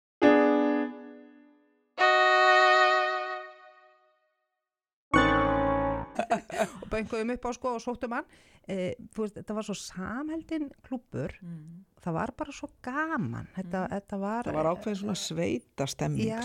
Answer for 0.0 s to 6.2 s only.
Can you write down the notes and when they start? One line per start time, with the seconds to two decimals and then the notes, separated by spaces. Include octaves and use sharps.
0.22 B3 D4 G#4
1.98 F#4 D#5
5.14 A1 D#3 C4 C#4 D#4 C#6 F#6 A6